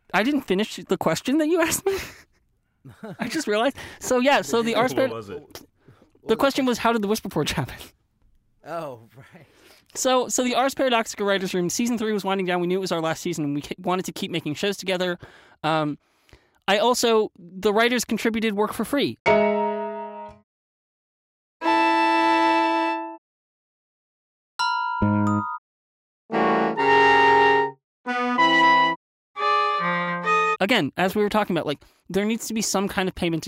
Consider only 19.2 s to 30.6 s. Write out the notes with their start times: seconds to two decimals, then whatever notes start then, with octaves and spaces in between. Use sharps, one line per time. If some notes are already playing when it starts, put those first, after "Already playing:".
19.26 G#3 E5 A#5 C#7
21.63 E4 A5
24.59 A#5 B5 F6
25.02 G#2
25.27 D#6
26.32 E3 G3 A3 A#3 C#4 F#4
26.78 C#3 G4 G#4 A#4 A#5
28.06 B3
28.38 E3 C4 E4 B5
29.38 G#4 D5
29.81 F3
30.23 A4 D#5